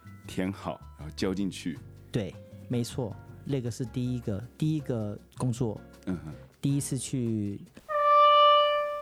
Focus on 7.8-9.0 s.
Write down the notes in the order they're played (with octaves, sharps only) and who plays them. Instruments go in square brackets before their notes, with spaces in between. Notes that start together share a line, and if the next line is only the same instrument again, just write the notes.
[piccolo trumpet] D5